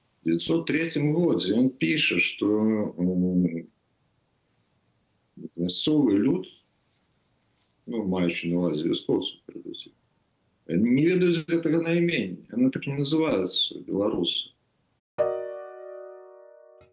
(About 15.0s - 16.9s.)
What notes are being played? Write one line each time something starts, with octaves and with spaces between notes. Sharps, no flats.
F#4 A#4 D5 D#5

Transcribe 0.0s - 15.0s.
1903 годзе он піша что мясцовы люд ну, маючы на увазе вяскоўцу не ведаюць гэтага наймень она так не называются беларусы